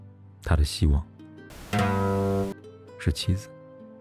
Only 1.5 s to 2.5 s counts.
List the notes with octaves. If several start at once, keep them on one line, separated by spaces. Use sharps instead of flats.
G#2
G2